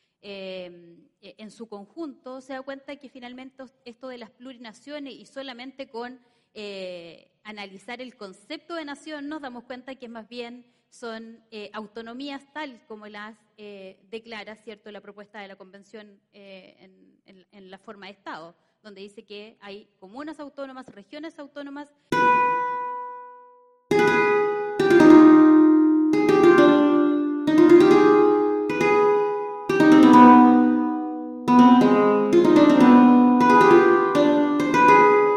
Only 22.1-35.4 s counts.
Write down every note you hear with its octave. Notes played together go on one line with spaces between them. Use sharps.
B4
G#4
B4
G#4
G4
F4
D#4
F4
G#4
G4
F4
D4
D#4
F4
F4
G4
G#4
B4
G#4
G4
D#4
C4
B3
B3
B3
C4
G#3
F4
D#4
D4
C4
B3
B4
G#4
G4
F4
D4
C5
B4
G#4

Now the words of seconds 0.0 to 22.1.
eh, en su conjunto, se da cuenta que finalmente esto de las plurinaciones y solamente con eh, analizar el concepto de nación, nos damos cuenta que más bien son eh, autonomías tal como las eh, declara cierto la propuesta de la Convención en, la forma de Estado, donde dice que hay comunas autónomas, regiones autónomas